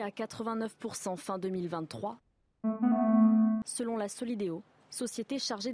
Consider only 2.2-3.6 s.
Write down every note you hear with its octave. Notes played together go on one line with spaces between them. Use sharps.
A3
B3
A3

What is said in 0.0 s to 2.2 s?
à 89% fin 2023